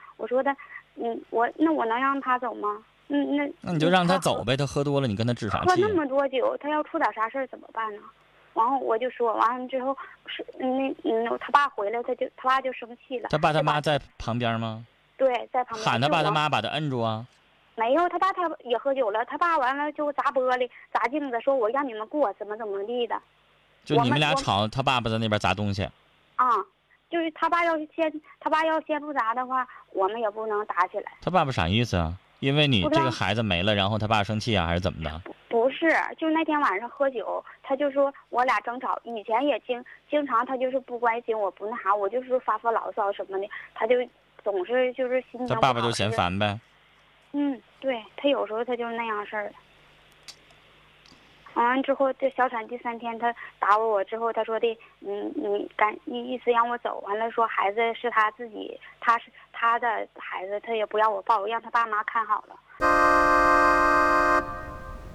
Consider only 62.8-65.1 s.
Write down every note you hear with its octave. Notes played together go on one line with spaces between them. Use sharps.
D4 F4 C5 D#5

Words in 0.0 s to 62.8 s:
我说的嗯我那我能让他走吗？嗯那那你就让他走呗，他喝多了，你跟他治啥气啊？喝那么多酒，他要出点啥事儿怎么办呢？然后我就说，完了之后是那嗯，他爸回来，他就他爸就生气了。他爸他妈在旁边吗？对在旁边喊他爸他妈把他摁住啊！没有，他爸他也喝酒了，他爸完了就砸玻璃、砸镜子，说我让你们过怎么怎么地的就你们俩吵，他爸爸在那边砸东西，啊。就是他爸要是先他爸要先不砸的话，我们也不能打起来。他爸爸啥意思啊？因为你这个孩子没了，然后他爸生气啊，还是怎么的？不是，就那天晚上喝酒，他就说我俩争吵，以前也经经常他就是不关心我，不那啥，我就是发发牢骚什么的，他就总是就是心情他不好爸爸就嫌烦呗。嗯，对他有时候他就是那样事儿的。完了之后，这小产第三天，他打我我之后，他说的，嗯，你赶意意思让我走，完了说孩子是他自己，他是他的孩子，他也不让我抱，让他爸妈看好了。